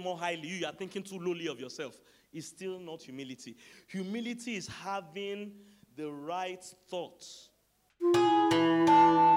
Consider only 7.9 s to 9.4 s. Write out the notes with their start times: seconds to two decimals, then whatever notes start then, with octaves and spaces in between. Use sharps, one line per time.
8.01 F4
8.14 G#4
8.26 E4
8.51 E3
8.87 D4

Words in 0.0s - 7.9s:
more highly. You are thinking too lowly of yourself. It's still not humility. Humility is having the right thoughts